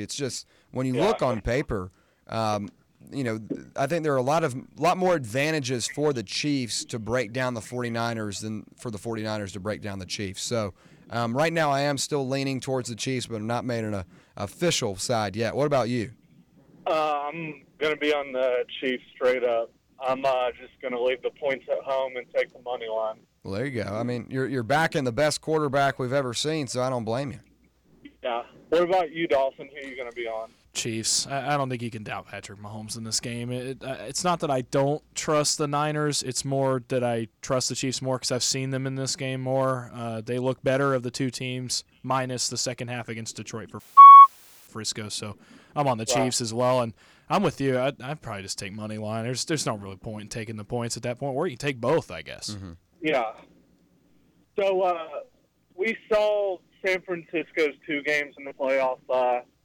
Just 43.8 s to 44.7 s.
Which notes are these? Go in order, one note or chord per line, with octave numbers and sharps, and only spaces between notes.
C#6